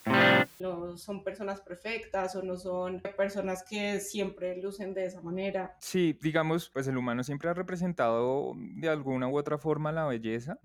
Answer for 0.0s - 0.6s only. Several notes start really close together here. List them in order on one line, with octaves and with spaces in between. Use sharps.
A2 C3 G3 F3 D4